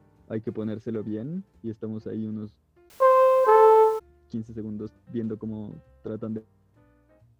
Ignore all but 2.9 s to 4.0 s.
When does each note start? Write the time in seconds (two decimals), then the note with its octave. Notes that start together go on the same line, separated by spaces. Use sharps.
3.01 C5
3.47 A4